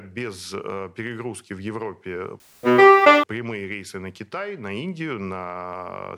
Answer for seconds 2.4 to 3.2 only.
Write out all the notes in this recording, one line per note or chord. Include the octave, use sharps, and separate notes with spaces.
B2
G4
D4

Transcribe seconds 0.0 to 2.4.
без э, перегрузки в Европе